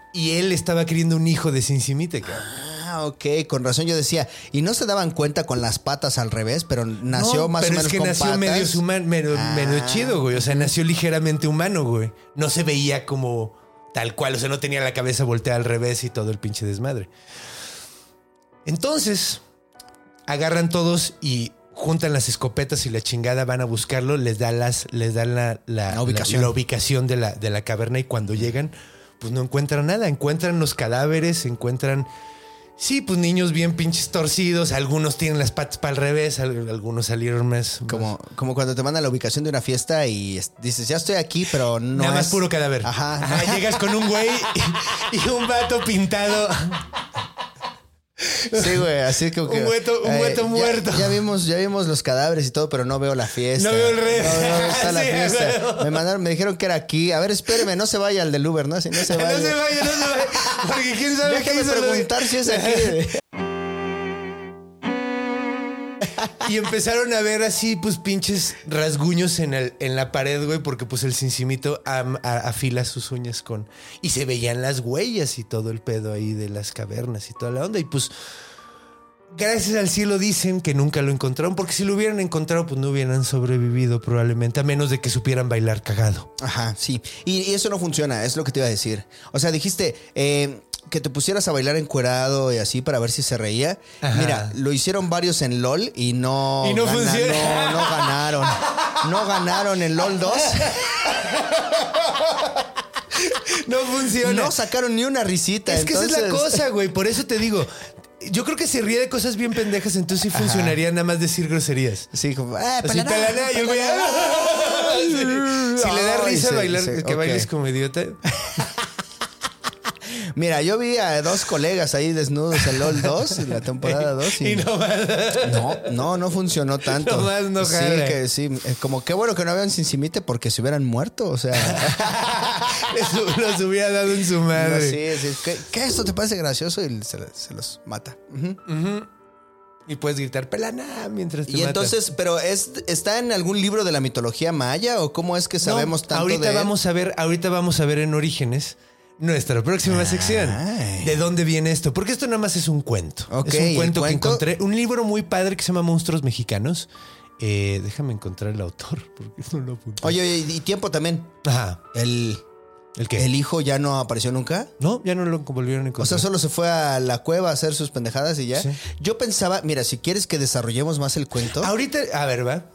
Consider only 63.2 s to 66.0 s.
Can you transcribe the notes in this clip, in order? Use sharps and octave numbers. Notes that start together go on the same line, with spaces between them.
F2 G4
B3 C#4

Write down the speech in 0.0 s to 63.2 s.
Y él estaba queriendo un hijo de Cincimite. Ah, ok, con razón yo decía. Y no se daban cuenta con las patas al revés, pero nació No, más pero o menos es que con nació patas. medio, human- medio, Ah. medio chido, güey. O sea, nació ligeramente humano, güey. No se veía como tal cual. O sea, no tenía la cabeza volteada al revés y todo el pinche desmadre. Entonces, agarran todos y juntan las escopetas y la chingada van a buscarlo. Les da las, les dan la, la- La ubicación. la ubicación de la, de la caverna y cuando llegan, pues no encuentran nada. Encuentran los cadáveres, encuentran Sí, pues niños bien pinches torcidos. Algunos tienen las patas para el revés, al- algunos salieron más. Como, como cuando te mandan la ubicación de una fiesta y es- dices, ya estoy aquí, pero no. Nada más es- puro cadáver. Ajá. Ajá, Llegas con un güey y, y un vato pintado. Sí, güey, así como que. Un hueto- un hueto muerto. Ya, vimos, ya vimos los cadáveres y todo, pero no veo la fiesta. No veo el re- No dónde está la Sí, fiesta. Me mandaron, me dijeron que era aquí. A ver, espéreme, no se vaya al del Uber, ¿no? Si no se No vaya. se vaya, no se vaya. Porque quién sabe Déjame qué hizo. preguntar si es aquí.